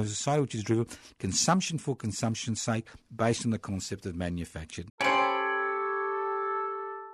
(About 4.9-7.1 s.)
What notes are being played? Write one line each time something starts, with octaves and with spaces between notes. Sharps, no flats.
C#4 G4 A4 C5 C#5 G5 B5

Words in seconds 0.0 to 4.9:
a society which is driven consumption for consumption's sake based on the concept of manufactured